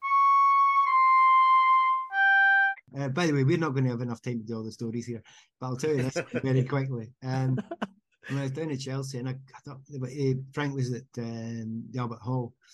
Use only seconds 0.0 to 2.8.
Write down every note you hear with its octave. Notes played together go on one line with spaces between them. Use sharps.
C#6
C6
G5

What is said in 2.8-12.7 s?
uh, by the way, we're not going to have enough time to do all the stories here, but I'll tell you this very quickly. Um, when I was down at Chelsea, and I, I thought uh, Frank was at um, the Albert Hall,